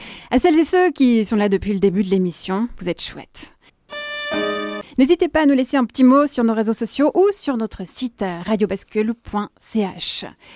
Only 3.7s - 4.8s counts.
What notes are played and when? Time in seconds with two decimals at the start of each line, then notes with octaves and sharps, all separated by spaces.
3.91 D5
4.31 G#3 D#4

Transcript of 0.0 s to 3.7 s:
À celles et ceux qui sont là depuis le début de l'émission, vous êtes chouettes.